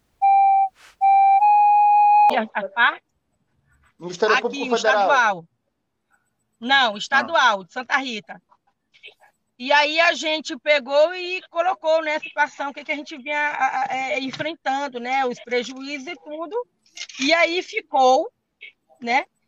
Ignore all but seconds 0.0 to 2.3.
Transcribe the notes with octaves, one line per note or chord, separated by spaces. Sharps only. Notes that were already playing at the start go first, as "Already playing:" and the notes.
G5
G5
G#5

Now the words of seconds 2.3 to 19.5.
que ouvir as partes. Ministério aqui, Público Federal. estadual. Não, estadual, ah. de Santa Rita. E aí a gente pegou e colocou nessa né, situação, o que, que a gente vinha é, enfrentando, né? Os prejuízos e tudo. E aí ficou, né?